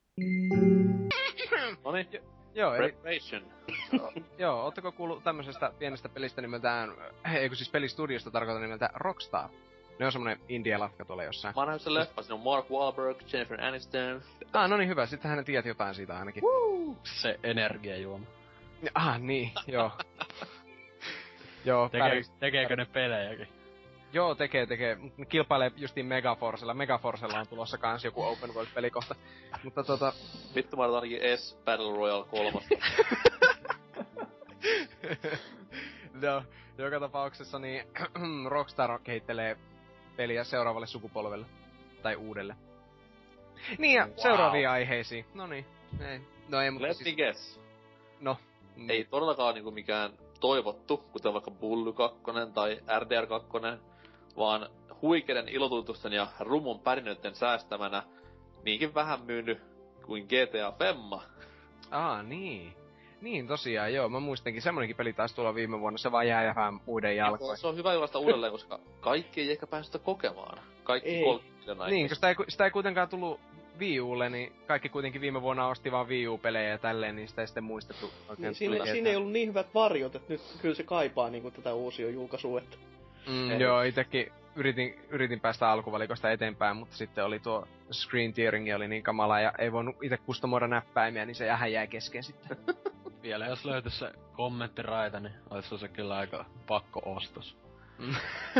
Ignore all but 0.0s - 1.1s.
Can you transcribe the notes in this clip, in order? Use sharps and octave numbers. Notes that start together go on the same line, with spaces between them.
F#3 C7
A2 F#3 G4